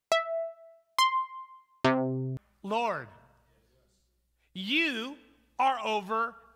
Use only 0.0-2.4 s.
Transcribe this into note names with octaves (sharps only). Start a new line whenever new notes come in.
E5
C6
C3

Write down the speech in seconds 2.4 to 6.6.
Lord. You are over